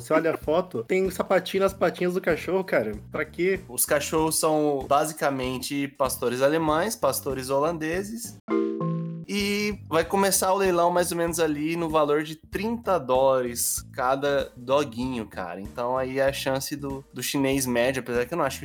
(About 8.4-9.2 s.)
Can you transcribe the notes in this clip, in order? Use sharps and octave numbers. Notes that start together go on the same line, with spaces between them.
A3 E4 G4 A#4
E3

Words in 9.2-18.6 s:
E vai começar o leilão mais ou menos ali no valor de 30 dólares cada doguinho, cara. Então aí é a chance do, do chinês médio, apesar que eu não acho que